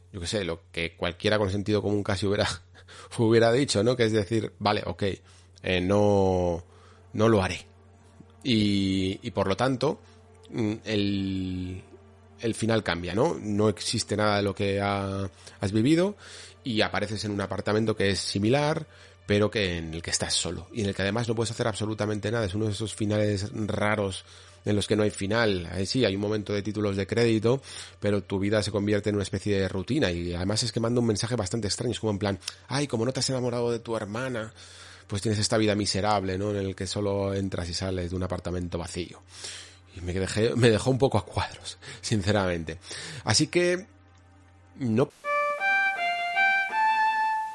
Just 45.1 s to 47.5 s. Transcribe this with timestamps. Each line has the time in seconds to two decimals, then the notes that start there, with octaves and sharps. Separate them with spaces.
45.25 D5
45.61 G5
45.98 F5
46.36 G5
46.72 A5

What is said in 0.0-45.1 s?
yo qué sé, lo que cualquiera con sentido común casi hubiera, hubiera dicho, ¿no? Que es decir, vale, ok, eh, no, no lo haré. Y, y por lo tanto, mm, el, el final cambia, ¿no? No existe nada de lo que has vivido y apareces en un apartamento que es similar, pero que en el que estás solo y en el que además no puedes hacer absolutamente nada. Es uno de esos finales raros en los que no hay final. Sí, hay un momento de títulos de crédito, pero tu vida se convierte en una especie de rutina y además es que manda un mensaje bastante extraño. Es como en plan, ay, como no te has enamorado de tu hermana, pues tienes esta vida miserable, ¿no? En el que solo entras y sales de un apartamento vacío. Y me, dejé, me dejó un poco a cuadros, sinceramente. Así que no